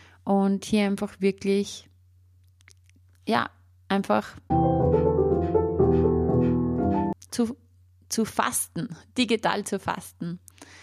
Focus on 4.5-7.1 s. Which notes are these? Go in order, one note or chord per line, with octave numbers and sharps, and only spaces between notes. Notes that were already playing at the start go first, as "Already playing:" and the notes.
Already playing: E2 C3 E3 G5
C5
E2 D3 B4
A4
A4
G4
F2 E3 F4
A4
E2 B2 G4
A4
E2 B2
G2 E3 F5
A5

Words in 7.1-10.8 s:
zu, zu fasten, digital zu fasten.